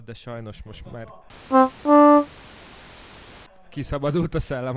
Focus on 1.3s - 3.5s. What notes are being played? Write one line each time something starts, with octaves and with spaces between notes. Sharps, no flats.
C4
D4